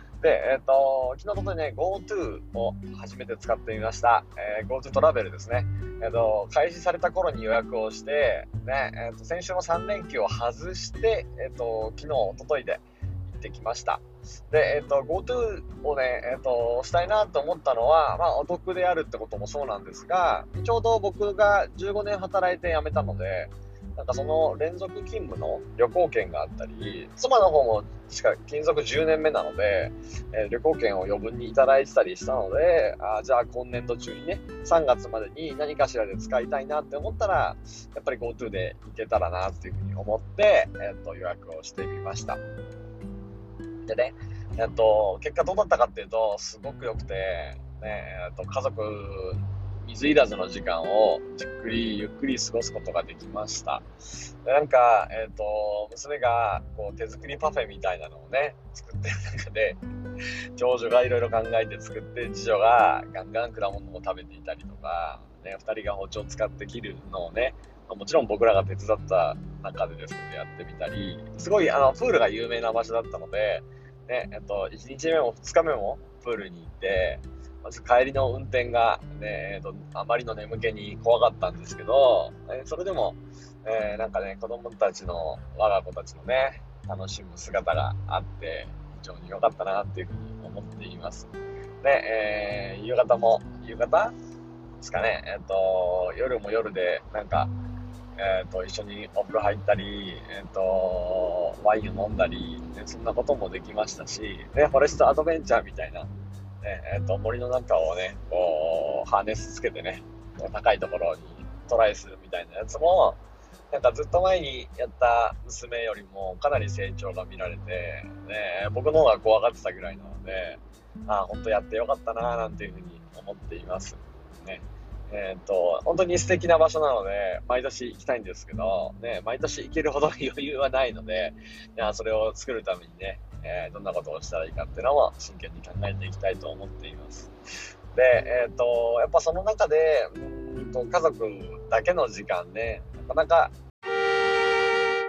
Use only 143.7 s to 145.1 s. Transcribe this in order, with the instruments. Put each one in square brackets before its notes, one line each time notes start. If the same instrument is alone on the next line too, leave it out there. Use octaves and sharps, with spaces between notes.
[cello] G4 A#4